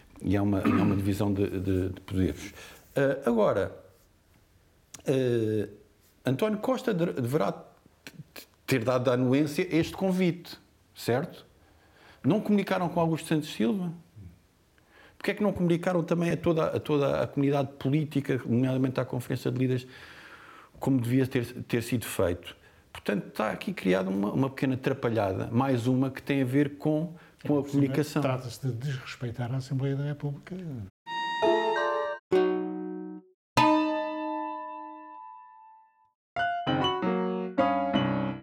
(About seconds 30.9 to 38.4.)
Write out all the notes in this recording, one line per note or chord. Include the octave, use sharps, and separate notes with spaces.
A#5
A3 F4 G#4 A4 E5
D5 C6 G6
F#3 D#4 F#4
D#4 A5 B5
F5 F#6
F#1 D#3 C4 G5 F#7
F#4 B5 C#6 F#7
F#3 A#3
G2 C#4 C#5 F5 B5 D#6
C2 G2 C#4 F#7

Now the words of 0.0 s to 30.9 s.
e há uma, há uma divisão de, de, de poderes. Agora, uh, António Costa deverá ter dado à anuência este convite, certo? Não comunicaram com Augusto Santos Silva? Porquê é que não comunicaram também a toda, a toda a comunidade política, nomeadamente à Conferência de Líderes, como devia ter, ter sido feito? Portanto, está aqui criada uma, uma pequena atrapalhada, mais uma que tem a ver com, com a comunicação. Trata-se de desrespeitar a Assembleia da República.